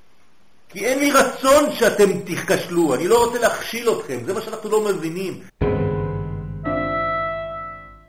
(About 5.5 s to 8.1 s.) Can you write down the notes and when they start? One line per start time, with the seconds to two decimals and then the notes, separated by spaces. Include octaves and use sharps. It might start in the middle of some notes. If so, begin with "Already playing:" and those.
5.61 G#1 G2 C#3 G#3 B3 C4
6.65 C4 D4 F4 E5